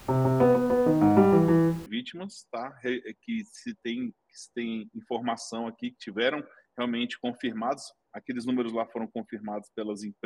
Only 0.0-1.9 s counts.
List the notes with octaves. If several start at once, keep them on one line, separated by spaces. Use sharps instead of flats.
C3
C3
B3
B3
B3
D#3
G#2
G3
E3
E3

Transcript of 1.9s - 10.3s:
vítimas, tá? Que se tem, que se tem informação aqui que tiveram realmente confirmados. Aqueles números lá foram confirmados pelas